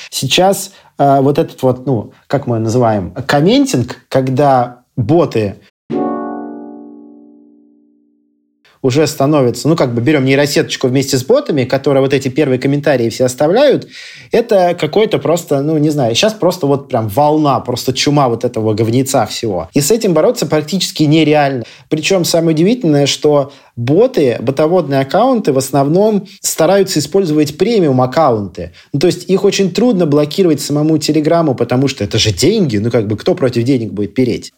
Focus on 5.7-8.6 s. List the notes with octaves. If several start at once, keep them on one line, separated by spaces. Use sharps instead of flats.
A#3 C#4 D4 F#4 G#4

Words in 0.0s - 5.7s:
Сейчас вот этот вот, ну, как мы называем, комментинг, когда боты